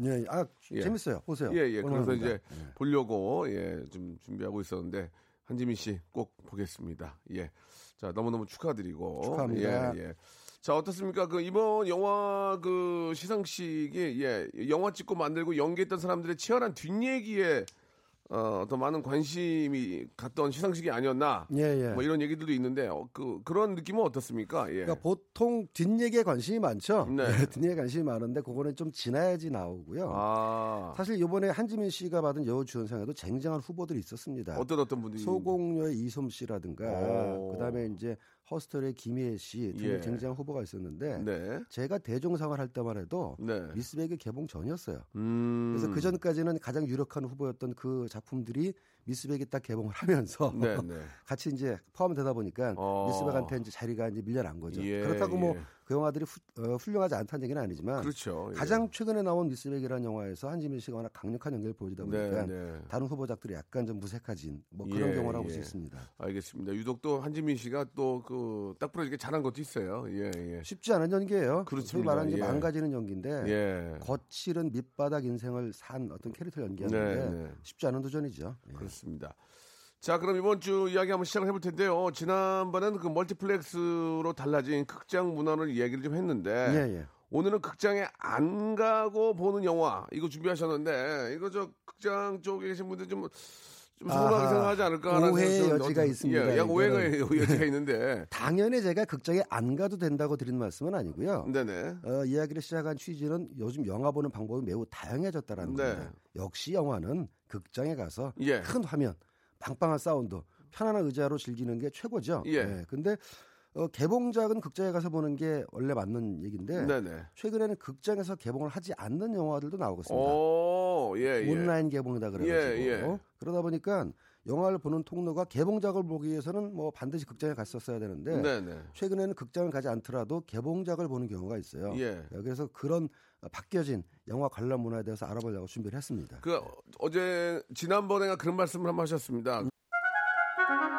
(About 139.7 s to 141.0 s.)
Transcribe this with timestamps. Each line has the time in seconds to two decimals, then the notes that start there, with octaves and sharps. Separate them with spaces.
139.93 F5
140.04 F#5
140.15 G#5
140.26 F#5
140.37 F5
140.58 F#4
140.70 C#4
140.81 D#4